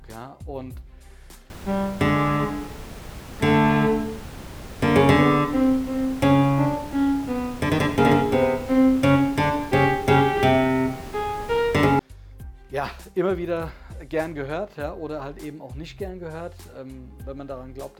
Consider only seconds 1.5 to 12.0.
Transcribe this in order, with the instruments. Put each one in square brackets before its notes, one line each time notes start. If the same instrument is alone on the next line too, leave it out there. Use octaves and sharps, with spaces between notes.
[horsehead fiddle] G3
[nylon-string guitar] D3 [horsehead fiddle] G#3
[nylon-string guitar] D3 [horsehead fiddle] A3
[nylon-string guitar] D3 [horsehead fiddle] A#3
[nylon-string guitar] C#3
D3
[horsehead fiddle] B3
C4
C4
[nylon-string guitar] C#3 [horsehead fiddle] C#4
[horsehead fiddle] D4
C#4
B3
[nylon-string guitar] D3
D#3
D3
[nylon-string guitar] C#3 [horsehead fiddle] A#3
[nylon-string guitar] D3
C#3
[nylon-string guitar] C3 [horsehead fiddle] B3
[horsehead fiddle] C4
[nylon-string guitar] C#3 [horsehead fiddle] C#4
[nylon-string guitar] D3 [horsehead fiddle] D4
[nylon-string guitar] C#3 [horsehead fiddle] G4
[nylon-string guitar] C#3 [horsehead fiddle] G4
[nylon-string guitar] C3
[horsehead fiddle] G#4
A#4
[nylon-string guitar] D3
C#3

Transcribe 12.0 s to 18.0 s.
ja, immer wieder gern gehört ja, oder halt eben auch nicht gern gehört, ähm, wenn man daran glaubt,